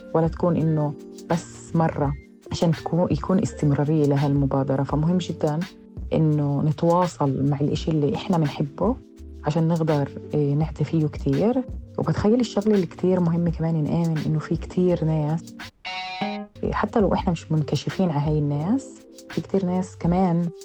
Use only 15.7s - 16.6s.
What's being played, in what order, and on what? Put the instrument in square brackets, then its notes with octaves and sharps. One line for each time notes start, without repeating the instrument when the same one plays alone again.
[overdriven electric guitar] F#5 A#5
[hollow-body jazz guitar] G#3 G#4 G5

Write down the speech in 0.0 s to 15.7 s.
ولا تكون إنه بس مرة عشان تكون يكون استمرارية لهالمبادرة. فمهم جدا إنه نتواصل مع الإشي اللي إحنا بنحبه عشان نقدر آه، نعطي فيه كتير. وبتخيل الشغلة اللي كتير مهمة كمان نآمن إنه في كتير ناس